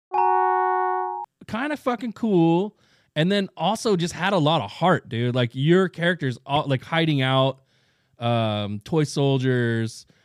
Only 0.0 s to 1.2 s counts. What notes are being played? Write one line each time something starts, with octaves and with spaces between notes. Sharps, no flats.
F#4 G#5 A#5